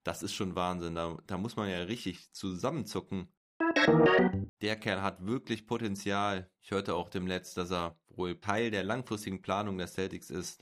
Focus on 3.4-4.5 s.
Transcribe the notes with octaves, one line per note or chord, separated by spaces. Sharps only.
E4
D4 C5 E5 C#6 G#6 A#6
D#3 E3 A#3
F#4 A#4 C#5 D#5
F#3 B3 G4
G2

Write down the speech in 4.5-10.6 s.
Der Kerl hat wirklich Potenzial. Ich hörte auch dem Letzt, dass er wohl Teil der langfristigen Planung der Celtics ist.